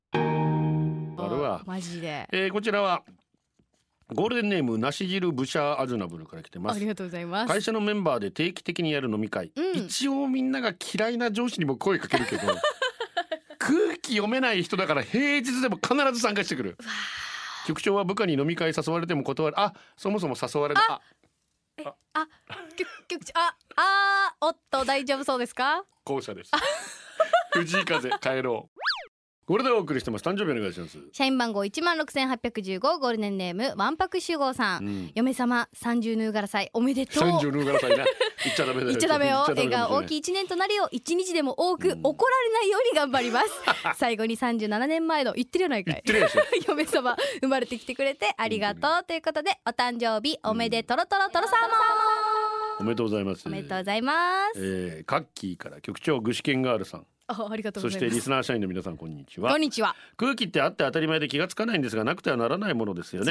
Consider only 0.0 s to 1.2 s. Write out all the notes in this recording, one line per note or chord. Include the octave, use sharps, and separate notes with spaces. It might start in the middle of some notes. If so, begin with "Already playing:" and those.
D#2 D#3 F#4 A#4 G5 G#5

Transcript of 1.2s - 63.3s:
わ。マジで。えーこちらはゴールデンネームなし汁ブシャーアズナブルから来てます。ありがとうございます。会社のメンバーで定期的にやる飲み会、うん。一応みんなが嫌いな上司にも声かけるけど空気読めない人だから平日でも必ず参加してくる。局長は部下に飲み会誘われても断る。あそもそも誘われるああ局局長ああーおっと大丈夫そうですか？校舎です。藤井風帰ろう。これでお送りしてます。誕生日お願いします。社員番号一万六千八百十五ゴールデンネームわんぱく集合さん、うん。嫁様三十ヌーガラ祭おめでとう。三十ヌーガラ祭ね。言っちゃダメだよ。言っちゃダメよ。言っちゃ絵が大い。きい一年となるよう一日でも多く怒られないように頑張ります。最後に三十七年前の言ってるよないかい言ってるでしょ。嫁様生まれてきてくれてありがとうということでお誕生日おめでとろとろとろさおめでとうございます。おめでとうございます。えー、カッキーから局長具志堅ガールさんあありがとうそしてリスナー社員の皆さんこんにちは。こんにちは。空気ってあって当たり前で気がつかないんですがなくてはならないものですよね。